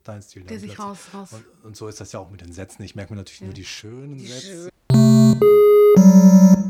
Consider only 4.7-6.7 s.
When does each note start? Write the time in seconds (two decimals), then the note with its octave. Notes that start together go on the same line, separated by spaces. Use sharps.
4.90 C3 A3
5.42 G#4
5.97 F#3 G3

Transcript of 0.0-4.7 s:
Dein Stil. Der sich raus, raus. Und, und, so ist das ja auch mit den Sätzen. Ich merke mir natürlich ja. nur die schönen die Sätze.